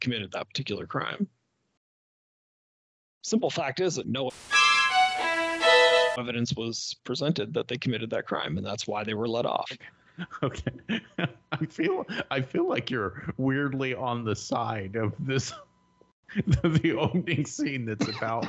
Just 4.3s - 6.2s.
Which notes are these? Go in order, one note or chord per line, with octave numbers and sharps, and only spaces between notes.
C6 D6 E6 G#6
F#5
E4
B4 D#5 E5 A5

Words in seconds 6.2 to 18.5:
evidence was presented that they committed that crime, and that's why they were let off. Okay. I feel I feel like you're weirdly on the side of this the opening scene that's about